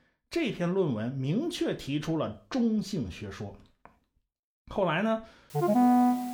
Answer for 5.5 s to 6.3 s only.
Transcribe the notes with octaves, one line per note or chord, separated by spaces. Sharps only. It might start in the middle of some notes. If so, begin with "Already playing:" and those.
D3
F4
G#3
B3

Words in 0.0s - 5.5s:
这篇论文明确提出了中性学说。后来呢，